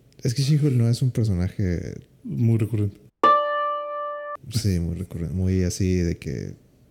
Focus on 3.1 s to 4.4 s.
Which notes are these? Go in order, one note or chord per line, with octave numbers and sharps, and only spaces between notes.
D5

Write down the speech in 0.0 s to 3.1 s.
Es que She-Hulk no es un personaje. Muy recurrente.